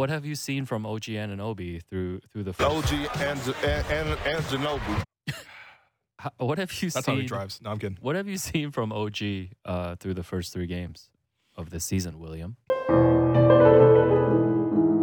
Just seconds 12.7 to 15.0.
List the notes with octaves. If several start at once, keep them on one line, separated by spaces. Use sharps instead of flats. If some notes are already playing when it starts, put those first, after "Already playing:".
Already playing: C5
E2 B2
E2 B2 D5
C5
B4
A4
E2 B2 A4
B4
G#4
G#2 E3
G#2 E3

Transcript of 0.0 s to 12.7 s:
What have you seen from OG Anunoby through through the? First, OG and and and, and Ginobili. How- what have you That's seen? how he drives. No, I'm kidding. What have you seen from OG uh, through the first three games of this season, William?